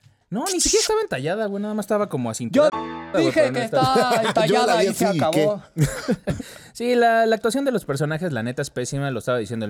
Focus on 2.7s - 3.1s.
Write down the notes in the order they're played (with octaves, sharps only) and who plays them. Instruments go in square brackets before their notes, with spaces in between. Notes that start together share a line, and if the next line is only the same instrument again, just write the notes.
[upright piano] E2 E3 A3 A5 C#6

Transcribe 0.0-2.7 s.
No, ni siquiera estaba entallada, güey. Nada más estaba como acinturada.